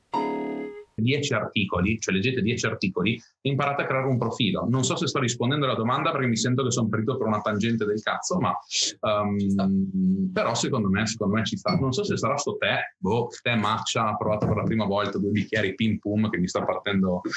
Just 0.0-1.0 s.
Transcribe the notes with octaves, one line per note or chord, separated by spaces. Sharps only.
D1 G#4 A#5